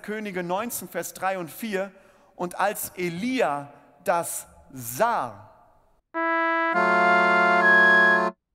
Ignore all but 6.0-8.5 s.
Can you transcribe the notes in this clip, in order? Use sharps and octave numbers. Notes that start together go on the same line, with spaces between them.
E4
F#3 A3 F4 F5
G#6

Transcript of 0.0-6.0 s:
Könige 19, Vers 3 und 4, und als Elia das sah,